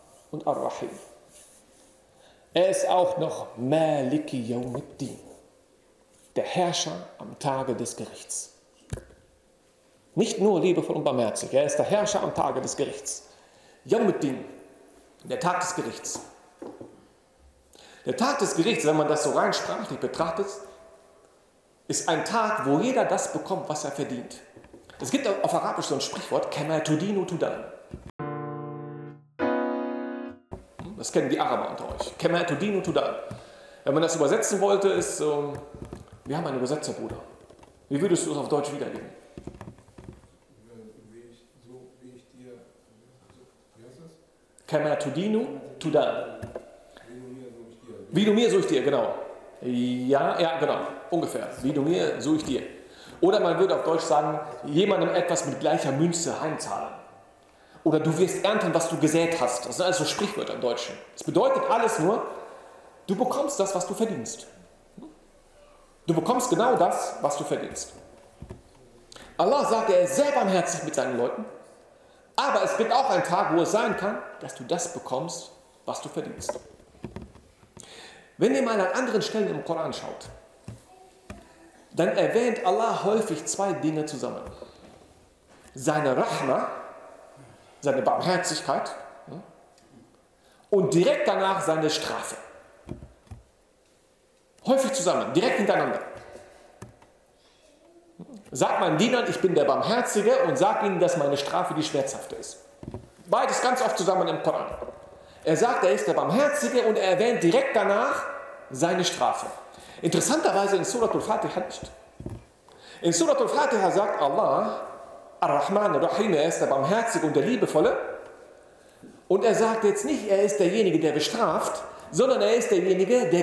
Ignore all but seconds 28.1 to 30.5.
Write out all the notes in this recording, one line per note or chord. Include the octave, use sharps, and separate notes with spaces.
A#2 D3
B3 C#4 D#4 F4 B4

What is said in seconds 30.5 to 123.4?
Das kennen die Araber unter euch. Kema tudinu tudan. Wenn man das übersetzen wollte, ist so, wir haben einen Übersetzer, Bruder. Wie würdest du es auf Deutsch wiedergeben? Kema tudinu tudan. Wie du mir, so ich dir, genau. Ja, ja, genau, ungefähr. Wie du mir, so ich dir. Oder man würde auf Deutsch sagen, jemandem etwas mit gleicher Münze heimzahlen. Oder du wirst ernten, was du gesät hast. Das sind alles so Sprichwörter im Deutschen. Es bedeutet alles nur, du bekommst das, was du verdienst. Du bekommst genau das, was du verdienst. Allah sagt, er ist sehr barmherzig mit seinen Leuten. Aber es gibt auch einen Tag, wo es sein kann, dass du das bekommst, was du verdienst. Wenn ihr mal an anderen Stellen im Koran schaut, dann erwähnt Allah häufig zwei Dinge zusammen. Seine Rahma, seine Barmherzigkeit und direkt danach seine Strafe. Häufig zusammen, direkt hintereinander. Sag meinen Dienern, ich bin der Barmherzige und sag ihnen, dass meine Strafe die schmerzhafte ist. Beides ganz oft zusammen im Koran. Er sagt, er ist der Barmherzige und er erwähnt direkt danach seine Strafe. Interessanterweise in Surat al-Fatiha nicht. In Surat al-Fatiha sagt Allah, Ar-Rahman, Ar-Rahim, er ist der Barmherzige und der Liebevolle. Und er sagt jetzt nicht, er ist derjenige, der bestraft, sondern er ist derjenige, der